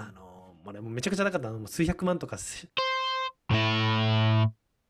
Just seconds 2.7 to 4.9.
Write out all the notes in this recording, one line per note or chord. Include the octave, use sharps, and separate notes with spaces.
C5
A2 E4